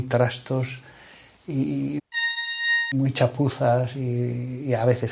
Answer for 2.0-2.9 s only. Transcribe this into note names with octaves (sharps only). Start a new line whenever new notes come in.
A#5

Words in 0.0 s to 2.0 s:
trastos y